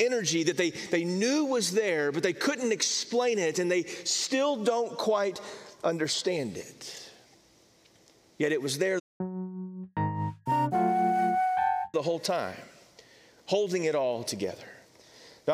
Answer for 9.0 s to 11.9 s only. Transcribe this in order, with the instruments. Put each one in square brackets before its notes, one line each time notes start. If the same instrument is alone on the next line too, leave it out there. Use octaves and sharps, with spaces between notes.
[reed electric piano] F#3
G#2 D#3 A#5
[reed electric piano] C3 D4 [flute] A#5
[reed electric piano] F#3 A3 F4 [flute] F#5
[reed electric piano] G5 A5